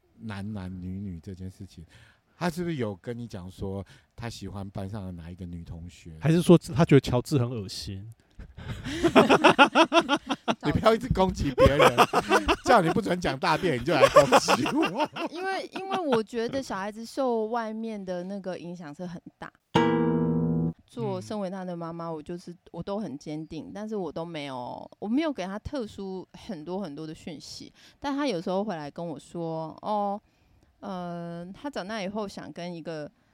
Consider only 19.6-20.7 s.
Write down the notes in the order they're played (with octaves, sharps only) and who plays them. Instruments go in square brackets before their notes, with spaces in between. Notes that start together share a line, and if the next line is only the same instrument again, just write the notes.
[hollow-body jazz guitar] E2 A#2 E4 A#4 A#5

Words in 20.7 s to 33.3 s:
做身为他的妈妈，我就是我都很坚定，但是我都没有，我没有给他特殊很多很多的讯息。但他有时候回来跟我说：“哦，呃，他长大以后想跟一个